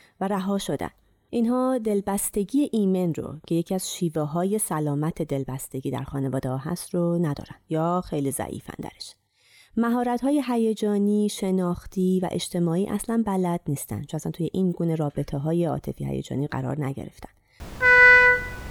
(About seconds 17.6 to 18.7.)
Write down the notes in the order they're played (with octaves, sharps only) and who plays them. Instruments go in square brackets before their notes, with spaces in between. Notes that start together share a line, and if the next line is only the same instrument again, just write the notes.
[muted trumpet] B4